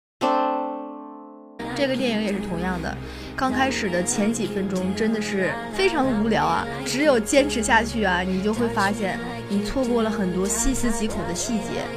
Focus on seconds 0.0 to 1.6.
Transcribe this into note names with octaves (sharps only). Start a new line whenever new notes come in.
A3 C4 D4